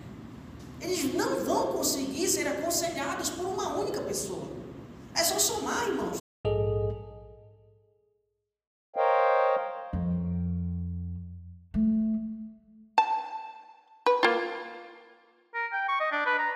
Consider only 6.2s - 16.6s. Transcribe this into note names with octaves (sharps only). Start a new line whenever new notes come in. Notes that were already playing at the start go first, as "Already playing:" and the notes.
A#1 G#2 G#4 A4 D#5
A#4 C5 C#5 D#5 F5 G5
F2
A3
A5
B4
A#3 F4
A#4
G5
C#6
D#5
D4
B4
A#5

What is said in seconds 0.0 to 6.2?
eles não vão conseguir ser aconselhados por uma única pessoa. É só somar, irmãos.